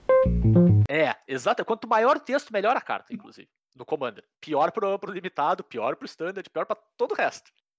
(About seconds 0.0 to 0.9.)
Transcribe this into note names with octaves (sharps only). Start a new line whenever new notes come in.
C5
A#1
A2
F3
G#2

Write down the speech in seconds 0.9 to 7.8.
É, exato. Quanto maior o texto, melhor a carta, inclusive. No Commander. Pior pro, pro limitado, pior pro standard, pior pra todo o resto.